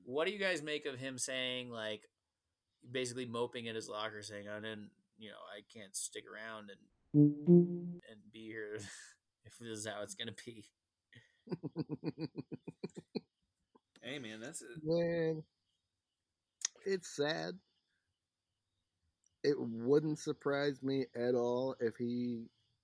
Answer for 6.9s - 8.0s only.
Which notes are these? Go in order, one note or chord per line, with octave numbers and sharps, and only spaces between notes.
D3
F3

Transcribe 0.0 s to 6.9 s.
What do you guys make of him saying like basically moping at his locker saying I didn't you know I can't stick around and,